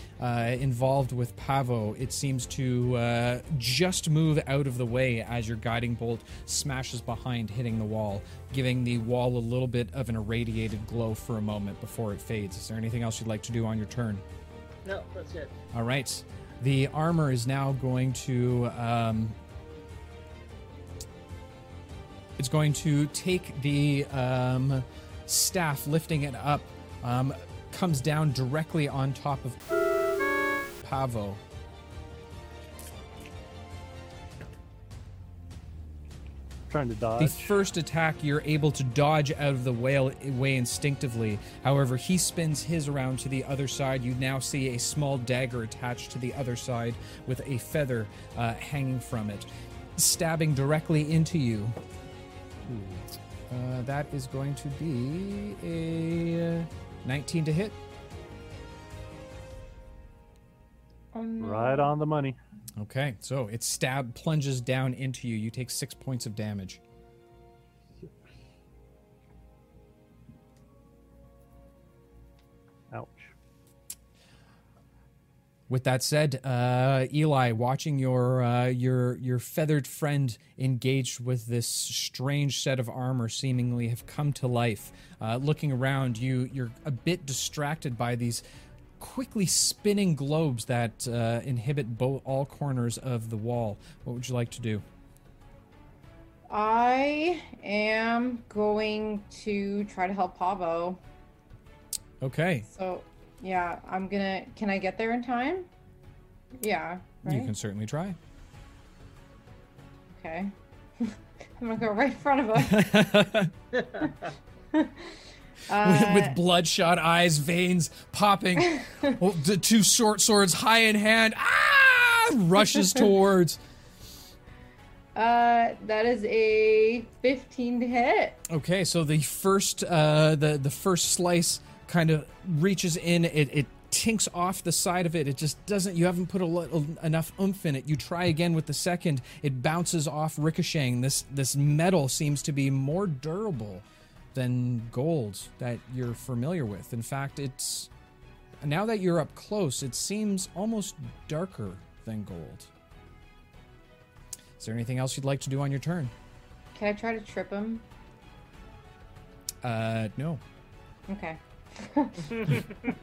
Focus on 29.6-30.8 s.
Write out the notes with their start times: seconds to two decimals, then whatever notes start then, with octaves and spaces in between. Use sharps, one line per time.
29.71 F4 G4 G#4 E5 F6
30.20 D4 C#5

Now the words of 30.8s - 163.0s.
Pavo. Trying to dodge. The first attack, you're able to dodge out of the whale way instinctively. However, he spins his around to the other side. You now see a small dagger attached to the other side with a feather uh, hanging from it, stabbing directly into you. Uh, that is going to be a uh, 19 to hit. right on the money. Okay, so it stab plunges down into you. You take six points of damage. With that said, uh, Eli, watching your uh, your your feathered friend engaged with this strange set of armor, seemingly have come to life. Uh, looking around, you you're a bit distracted by these quickly spinning globes that uh, inhibit bo- all corners of the wall. What would you like to do? I am going to try to help Pavo. Okay, So, yeah, I'm gonna. Can I get there in time? Yeah. Right? you can certainly try. Okay. I'm gonna go right in front of him. with, Uh, with bloodshot eyes, veins popping, well, the two short swords high in hand. Ah! Rushes towards. uh, that is a 15 to hit. Okay, so the first uh, the the first slice kind of reaches in. It, it tinks off the side of it. It just doesn't. You haven't put a little, enough oomph in it. You try again with the second. It bounces off, ricocheting. This this metal seems to be more durable than gold that you're familiar with. In fact, it's now that you're up close, it seems almost darker than gold. Is there anything else you'd like to do on your turn? Can I try to trip him? Uh, no. Okay. Just